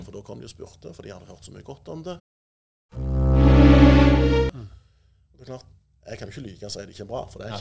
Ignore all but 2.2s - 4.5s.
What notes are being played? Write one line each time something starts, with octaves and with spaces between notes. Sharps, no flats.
C2
C#4 D4
A#4